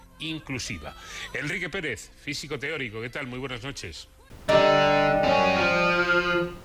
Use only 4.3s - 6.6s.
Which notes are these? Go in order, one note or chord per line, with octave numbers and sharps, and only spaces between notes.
D3 G3 D#4
F#2 C#4
F3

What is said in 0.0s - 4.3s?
Inclusiva. Enrique Pérez, físico teórico, ¿qué tal? Muy buenas noches.